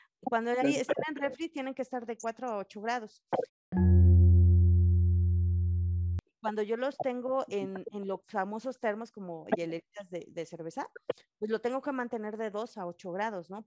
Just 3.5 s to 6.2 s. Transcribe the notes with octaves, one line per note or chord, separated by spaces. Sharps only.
F2 F#3